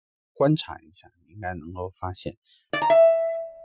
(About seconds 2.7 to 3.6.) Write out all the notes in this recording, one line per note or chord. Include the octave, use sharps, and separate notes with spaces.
D5
A#5
E5